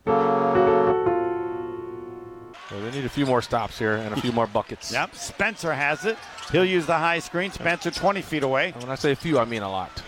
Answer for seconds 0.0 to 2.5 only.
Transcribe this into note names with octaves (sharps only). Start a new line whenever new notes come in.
C#3 F#3 A#3 A4
F#4
A4
F#4
F4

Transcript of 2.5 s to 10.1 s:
Well, they need a few more stops here and a few more buckets. Yep, Spencer has it. He'll use the high screen. Spencer 20 feet away. And when I say a few, I mean a lot.